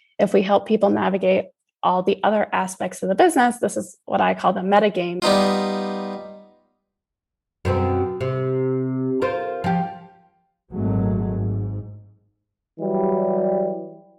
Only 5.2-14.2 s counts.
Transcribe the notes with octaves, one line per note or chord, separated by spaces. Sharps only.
G3 B3 D#4 F4
F#2 B2 C4
C3
F4 A#4 C5
F3 G4
G#1 A#2 F#3 G#3 A3
G#2
E3 F#3 G3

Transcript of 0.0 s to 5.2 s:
if we help people navigate all the other aspects of the business this is what i call the meta game